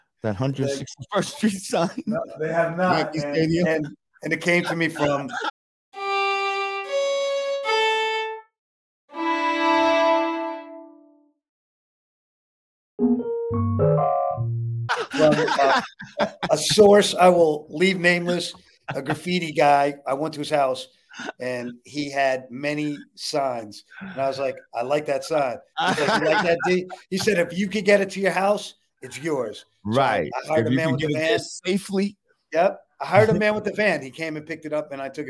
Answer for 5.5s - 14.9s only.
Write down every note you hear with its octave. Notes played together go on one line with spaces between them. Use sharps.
G4
C#5
A4
D4 E4
A#3 B3 G#4
A#4
G2 A#3 C#6
D#3 G#4 B4 C5 D5 E6
C#5 D#5 F5 F#5 C6 D6
A#2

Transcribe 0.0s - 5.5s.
That 161st Street sign? No, they have not. And, and, and, it came to me from,